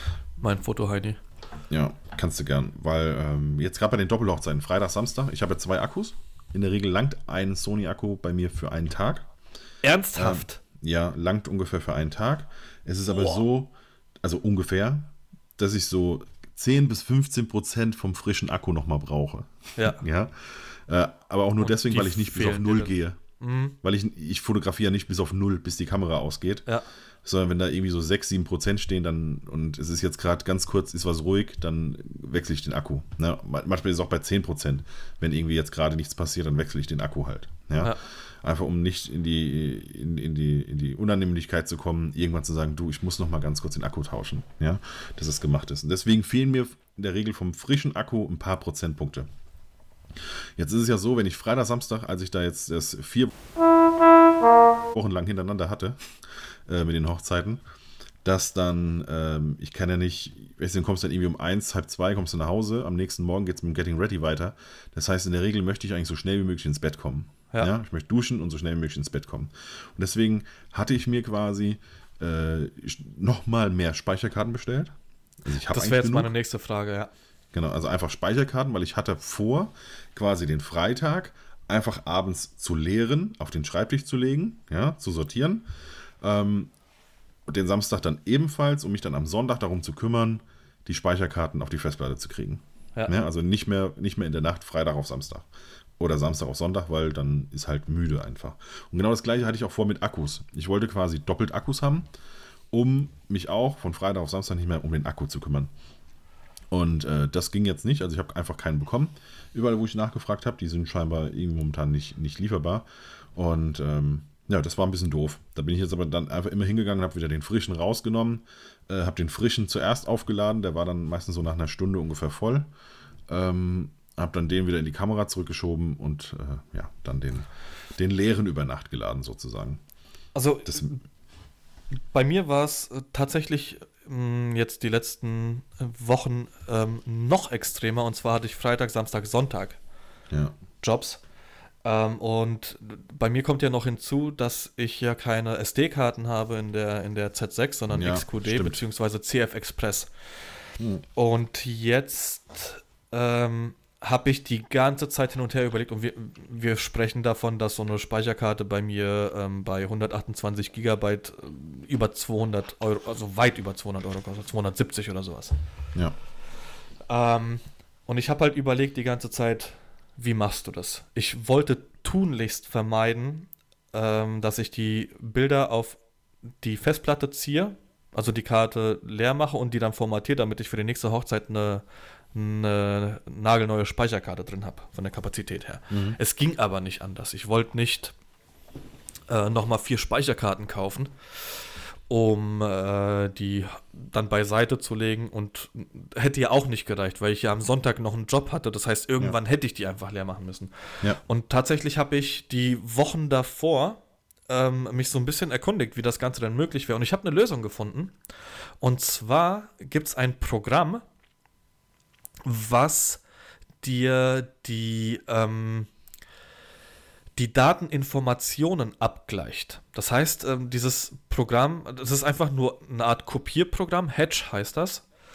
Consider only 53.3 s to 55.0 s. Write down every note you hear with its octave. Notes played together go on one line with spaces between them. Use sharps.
E4
E4
A#3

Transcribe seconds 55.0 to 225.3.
Wochen lang hintereinander hatte, äh, mit den Hochzeiten, dass dann, ähm, ich kann ja nicht, weißt du, du kommst dann irgendwie um eins, halb zwei, kommst du nach Hause, am nächsten Morgen geht es mit dem Getting Ready weiter. Das heißt, in der Regel möchte ich eigentlich so schnell wie möglich ins Bett kommen. Ja. Ja. ich möchte duschen und so schnell wie möglich ins Bett kommen. Und deswegen hatte ich mir quasi äh, nochmal mehr Speicherkarten bestellt. Also Das wäre jetzt genug. meine nächste Frage, ja. Genau, also einfach Speicherkarten, weil ich hatte vor, quasi den Freitag einfach abends zu leeren, auf den Schreibtisch zu legen, ja, zu sortieren. Ähm, und den Samstag dann ebenfalls, um mich dann am Sonntag darum zu kümmern, die Speicherkarten auf die Festplatte zu kriegen. Ja. Ja, also nicht mehr, nicht mehr in der Nacht, Freitag auf Samstag. Oder Samstag auf Sonntag, weil dann ist halt müde einfach. Und genau das gleiche hatte ich auch vor mit Akkus. Ich wollte quasi doppelt Akkus haben, um mich auch von Freitag auf Samstag nicht mehr um den Akku zu kümmern. Und äh, das ging jetzt nicht. Also ich habe einfach keinen bekommen. Überall, wo ich nachgefragt habe, die sind scheinbar irgendwie momentan nicht, nicht lieferbar. Und ähm, ja, das war ein bisschen doof. Da bin ich jetzt aber dann einfach immer hingegangen, habe wieder den frischen rausgenommen, äh, habe den frischen zuerst aufgeladen. Der war dann meistens so nach einer Stunde ungefähr voll. Ähm, habe dann den wieder in die Kamera zurückgeschoben und äh, ja, dann den, den leeren über Nacht geladen sozusagen. Also Das, bei mir war es äh, tatsächlich mh, jetzt die letzten äh, Wochen ähm, noch extremer. Und zwar hatte ich Freitag, Samstag, Sonntag ja, Jobs. Ähm, und bei mir kommt ja noch hinzu, dass ich ja keine SD-Karten habe in der, in der Z6, sondern Ja, XQD bzw. CF Express. Hm. Und jetzt ähm, habe ich die ganze Zeit hin und her überlegt und wir, wir sprechen davon, dass so eine Speicherkarte bei mir ähm, bei 128 Gigabyte äh, über 200 Euro, also weit über 200 Euro kostet, 270 oder sowas. ja, Ähm, und ich habe halt überlegt die ganze Zeit, wie machst du das? Ich wollte tunlichst vermeiden, ähm, dass ich die Bilder auf die Festplatte ziehe, also die Karte leer mache und die dann formatiere, damit ich für die nächste Hochzeit eine, eine nagelneue Speicherkarte drin habe, von der Kapazität her. Es ging aber nicht anders. Ich wollte nicht äh, nochmal vier Speicherkarten kaufen, um äh, die dann beiseite zu legen und hätte ja auch nicht gereicht, weil ich ja am Sonntag noch einen Job hatte. Das heißt, irgendwann hätte ich die einfach leer machen müssen. ja. Und tatsächlich habe ich die Wochen davor ähm, mich so ein bisschen erkundigt, wie das Ganze denn möglich wäre. Und ich habe eine Lösung gefunden. Und zwar gibt es ein Programm, was dir die, ähm, die Dateninformationen abgleicht. Das heißt, ähm, dieses Programm, das ist einfach nur eine Art Kopierprogramm, Hedge heißt das.